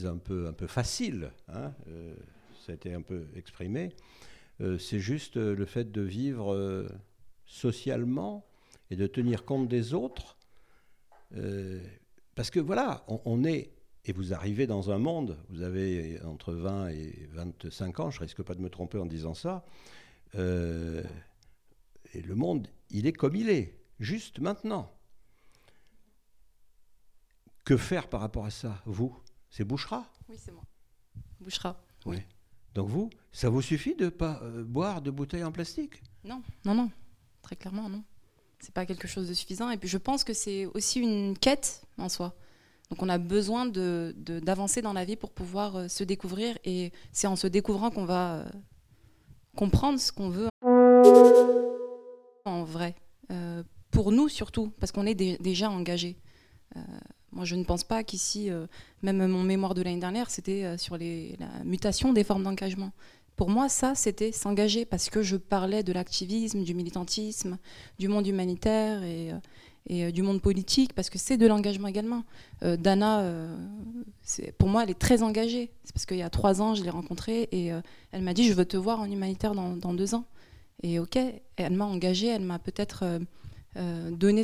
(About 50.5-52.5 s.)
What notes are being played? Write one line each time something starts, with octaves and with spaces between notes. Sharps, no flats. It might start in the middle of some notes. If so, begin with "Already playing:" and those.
B3
G#4
A#4
B4
B4